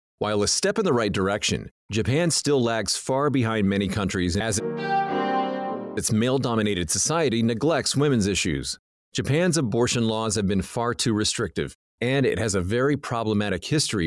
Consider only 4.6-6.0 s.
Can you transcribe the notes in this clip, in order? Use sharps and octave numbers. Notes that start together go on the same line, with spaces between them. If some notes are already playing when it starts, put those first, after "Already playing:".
Already playing: D#3 F#3 A#3
G4
G3 A#3 C4 D4 F#4
A#2 G3 C4 D#4 A4